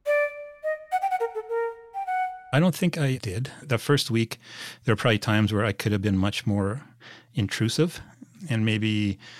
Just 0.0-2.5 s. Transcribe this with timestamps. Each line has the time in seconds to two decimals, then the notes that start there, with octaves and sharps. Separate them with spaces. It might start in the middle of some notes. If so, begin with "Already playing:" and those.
0.07 D5
0.64 D#5
0.92 F#5
1.02 G5
1.11 F#5
1.20 A#4
1.35 A4
1.49 A#4
1.95 G5
2.07 F#5